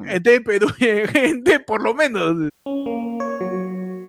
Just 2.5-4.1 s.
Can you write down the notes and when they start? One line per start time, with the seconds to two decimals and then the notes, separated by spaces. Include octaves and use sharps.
2.66 C#4
2.86 A#3
3.20 C#5
3.41 F#3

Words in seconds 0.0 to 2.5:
en de Perú, gente, por lo menos.